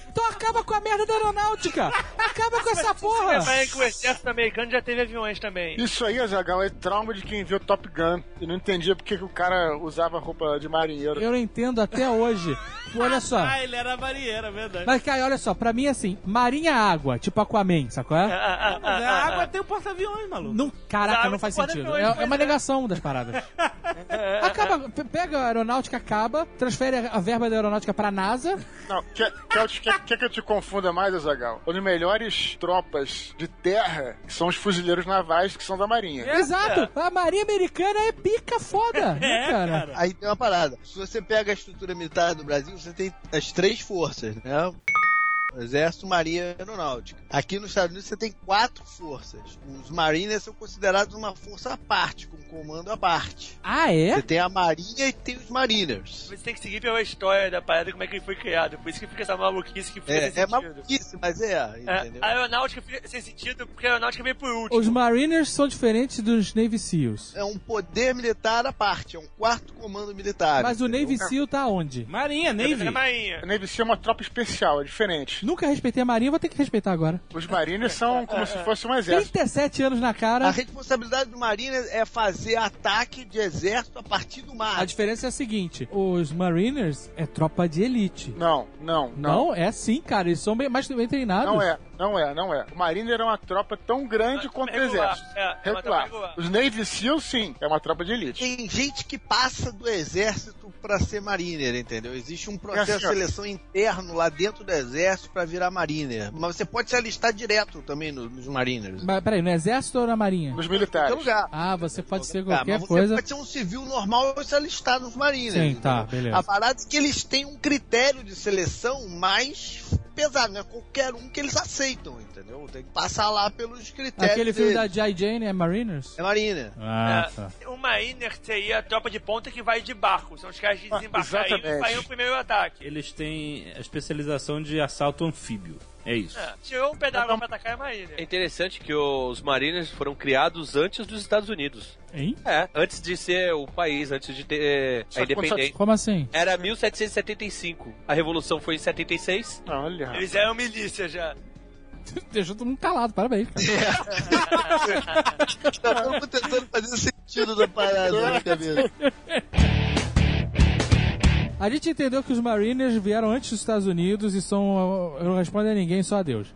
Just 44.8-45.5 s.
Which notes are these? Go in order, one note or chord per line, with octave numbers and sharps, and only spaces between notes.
C#7
D#6
A#6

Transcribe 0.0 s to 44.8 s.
Então acaba com a merda da aeronáutica. Acaba com essa porra. Lembrem que o exército americano já teve aviões também. Isso aí, Azagal, é trauma de quem viu Top Gun e não entendia porque que o cara usava roupa de marinheiro. Eu não entendo até hoje. Olha só. Ah, ele era marinheiro, é verdade. Mas, cara, olha só, pra mim, assim, marinha água, tipo Aquaman, sacou? É? Ah, ah, A água tem o porta-aviões, maluco. Não, caraca, não faz sentido. É, é uma é. negação das paradas. Acaba, pe- pega a aeronáutica, acaba, transfere a verba da aeronáutica pra NASA. Não, quer, quer, quer, quer que eu te confunda mais, Azagal? As melhores tropas de terra são os fuzileiros navais que são da Marinha. Exato. A Marinha Americana é pica foda, né, É, cara? cara. Aí tem uma parada. Se você pega a estrutura militar do Brasil, você tem as três forças, né?